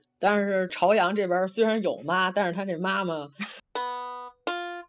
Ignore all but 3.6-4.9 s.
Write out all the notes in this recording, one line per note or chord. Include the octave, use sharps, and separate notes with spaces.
B3
F4